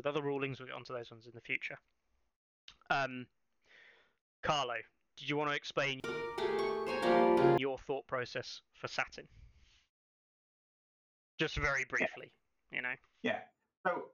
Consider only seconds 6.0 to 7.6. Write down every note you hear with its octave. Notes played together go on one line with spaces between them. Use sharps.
A#4 D6
A3 G4 G#4
C#6
C5 C#5 G#5 A#5
F3 G3 A#3 A#4
C#3 F4 G#4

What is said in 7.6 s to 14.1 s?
your thought process for Satin? Just very briefly, you know. Yeah. So